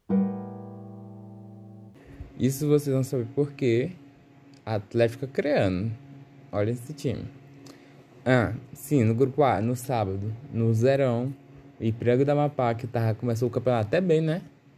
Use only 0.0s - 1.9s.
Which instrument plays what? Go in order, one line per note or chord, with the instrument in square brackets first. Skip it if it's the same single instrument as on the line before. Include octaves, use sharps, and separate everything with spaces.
[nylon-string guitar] A2 G3 A#4 B4 D#5 F#5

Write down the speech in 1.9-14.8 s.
Isso vocês vão saber por quê. Atlético Creano. Olha esse time. Ah, sim, no grupo A, no sábado, no Zerão, Ipiranga da Mapá, que tava, começou o campeonato até bem, né?